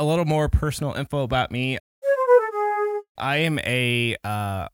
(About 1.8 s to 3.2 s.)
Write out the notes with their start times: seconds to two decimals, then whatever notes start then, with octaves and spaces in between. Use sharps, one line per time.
2.04 C#5
2.16 C5
2.27 B4
2.39 A4
2.51 G#4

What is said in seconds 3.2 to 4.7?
I am a uh,